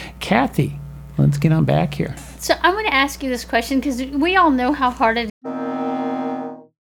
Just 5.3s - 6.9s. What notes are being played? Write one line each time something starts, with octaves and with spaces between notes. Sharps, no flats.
A#2 D#3 B3 C4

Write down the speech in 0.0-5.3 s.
Cathy, let's get on back here. So I'm going to ask you this question because we all know how hard it